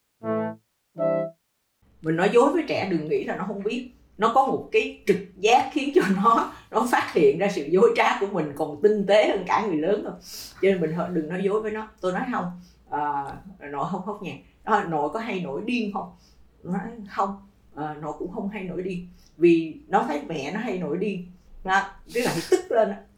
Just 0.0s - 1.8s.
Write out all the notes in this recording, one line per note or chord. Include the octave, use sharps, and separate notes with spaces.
A2 E3 A3
E3 G3 D4 C5 E5